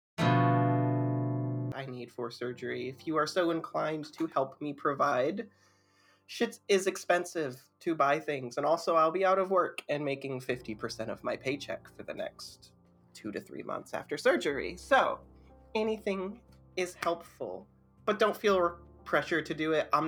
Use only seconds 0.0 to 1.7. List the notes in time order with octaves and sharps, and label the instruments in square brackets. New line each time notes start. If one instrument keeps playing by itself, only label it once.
[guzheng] B2 D3 F3 A3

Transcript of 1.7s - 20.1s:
I need for surgery. If you are so inclined to help me provide shit is expensive to buy things. And also, I'll be out of work and making 50% of my paycheck for the next two to three months after surgery. So, anything is helpful, but don't feel pressure to do it. I'm